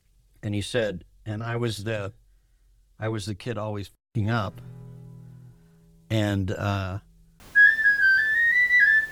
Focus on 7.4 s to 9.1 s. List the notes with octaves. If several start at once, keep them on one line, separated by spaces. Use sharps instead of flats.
G#6
A6
G#6
G6
A6
A#6
B6
B6
G#6
A6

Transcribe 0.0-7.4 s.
and he said, and I was the I was the kid always fing up. And uh,